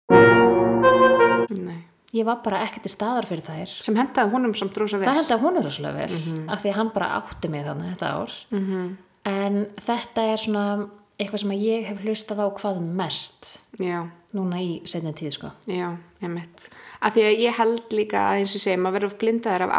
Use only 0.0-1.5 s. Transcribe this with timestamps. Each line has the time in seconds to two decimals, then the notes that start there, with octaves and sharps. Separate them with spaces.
0.10 C2 A#2 F#3 A#4
0.83 C5
1.01 C5
1.19 A#4